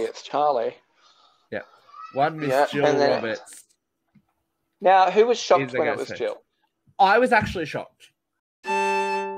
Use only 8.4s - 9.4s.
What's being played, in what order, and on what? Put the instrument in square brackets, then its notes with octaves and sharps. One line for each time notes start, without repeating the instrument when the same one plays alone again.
[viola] G3 [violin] A5